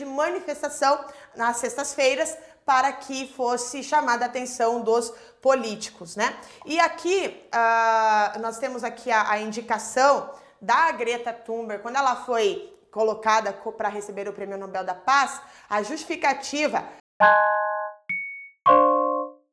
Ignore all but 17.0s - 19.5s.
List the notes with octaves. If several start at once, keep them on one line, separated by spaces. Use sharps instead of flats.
D#5 G#5 A5 C6 F#6 G#6
C#7
D4 C5 D5 F5 C6 C#6